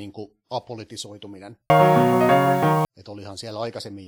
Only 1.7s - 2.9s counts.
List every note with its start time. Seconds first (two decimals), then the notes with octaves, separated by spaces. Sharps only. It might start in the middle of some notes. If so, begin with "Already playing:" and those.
Already playing: D#3 C#5 F5
1.79 F#3
1.96 B2
2.12 F#3
2.20 D#5
2.29 C#3 C#5 F5
2.45 F#3
2.62 D#3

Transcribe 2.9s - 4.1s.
Että olihan siellä aikaisemmin